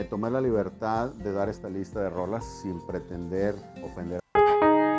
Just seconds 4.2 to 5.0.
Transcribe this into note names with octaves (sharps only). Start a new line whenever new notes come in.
G#4
D#4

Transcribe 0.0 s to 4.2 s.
tomé la libertad de dar esta lista de rolas sin pretender ofender